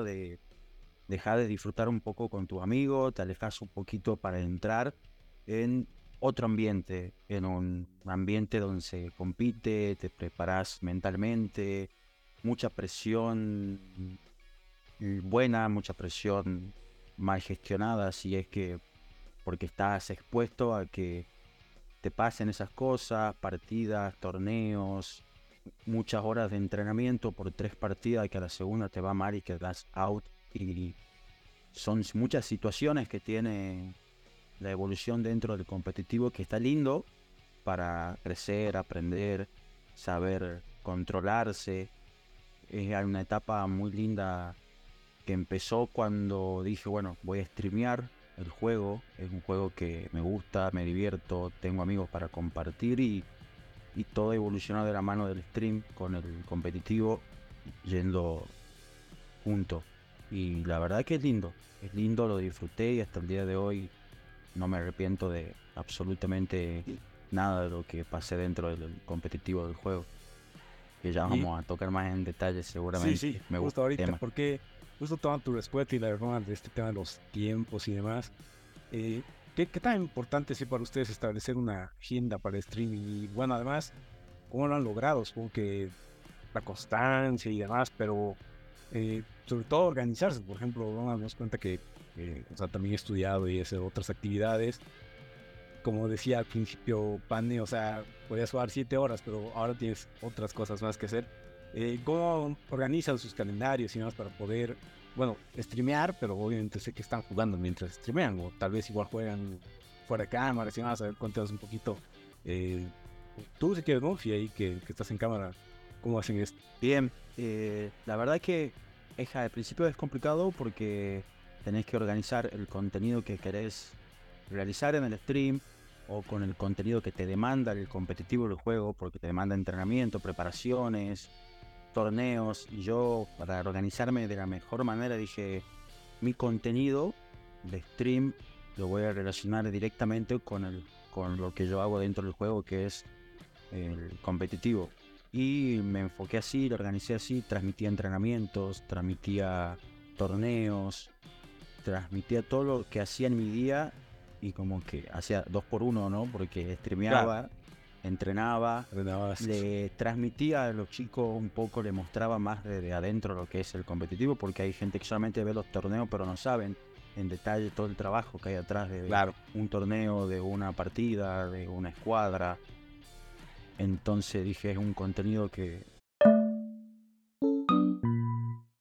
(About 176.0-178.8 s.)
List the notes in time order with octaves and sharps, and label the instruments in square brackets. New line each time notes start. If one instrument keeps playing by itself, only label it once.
[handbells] A3 D5
[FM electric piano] C#4 A4
[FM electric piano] F#3 B3 D4 [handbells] D#6
[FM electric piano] A#2 B5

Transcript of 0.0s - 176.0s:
de dejar de disfrutar un poco con tu amigo, te alejas un poquito para entrar en otro ambiente, en un ambiente donde se compite, te preparas mentalmente, mucha presión buena, mucha presión mal gestionada, si es que porque estás expuesto a que te pasen esas cosas, partidas, torneos, muchas horas de entrenamiento por tres partidas que a la segunda te va mal y quedas out y son muchas situaciones que tiene la evolución dentro del competitivo que está lindo para crecer, aprender, saber controlarse. Es una etapa muy linda que empezó cuando dije, bueno, voy a streamear el juego. Es un juego que me gusta, me divierto, tengo amigos para compartir y, y todo evolucionó de la mano del stream con el competitivo yendo junto. Y la verdad que es lindo, es lindo, lo disfruté y hasta el día de hoy no me arrepiento de absolutamente nada de lo que pasé dentro del competitivo del juego. Que ya Y- vamos a tocar más en detalle seguramente. Sí, sí, me gusta ahorita, porque justo toda tu respuesta y la verdad de este tema de los tiempos y demás, eh, ¿qué, qué tan importante es para ustedes establecer una agenda para el streaming? Y bueno, además, ¿cómo lo han logrado? Supongo que la constancia y demás, pero eh, sobre todo organizarse. Por ejemplo, vamos a darnos cuenta que eh, o sea, también he estudiado y he hecho otras actividades. Como decía al principio, Pane, o sea, podías jugar siete horas, pero ahora tienes otras cosas más que hacer. Eh, ¿Cómo organizan sus calendarios y demás para poder, bueno, streamear, pero obviamente sé que están jugando mientras streamean, o tal vez igual juegan fuera de cámara, si vas a ver, cuéntanos un poquito. eh, tú, si quieres, ¿no? Y ahí que, que estás en cámara, ¿cómo hacen esto? Bien, eh, la verdad que es, al principio es complicado porque tenés que organizar el contenido que querés realizar en el stream o con el contenido que te demanda el competitivo del juego porque te demanda entrenamiento, preparaciones, torneos. Y yo para organizarme de la mejor manera dije, mi contenido de stream lo voy a relacionar directamente con, el, con lo que yo hago dentro del juego que es el competitivo. Y me enfoqué así, lo organicé así, transmitía entrenamientos, transmitía torneos, transmitía todo lo que hacía en mi día y como que hacía dos por uno, ¿no? Porque streameaba, entrenaba, le transmitía a los chicos un poco, le mostraba más desde adentro lo que es el competitivo, porque hay gente que solamente ve los torneos pero no saben en detalle todo el trabajo que hay atrás de Claro. un torneo, de una partida, de una escuadra. Entonces dije, es un contenido que